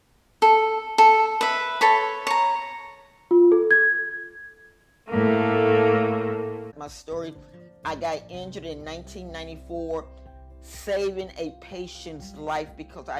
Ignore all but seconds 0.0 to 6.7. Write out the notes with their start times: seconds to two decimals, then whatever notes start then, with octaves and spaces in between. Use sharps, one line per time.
0.42 A4
0.98 A4
1.41 B4 E5
1.81 A4 C#5 B5
2.27 C#5 A#5
3.31 F4
3.52 A4
3.71 G#6
5.08 A2 A3 A#3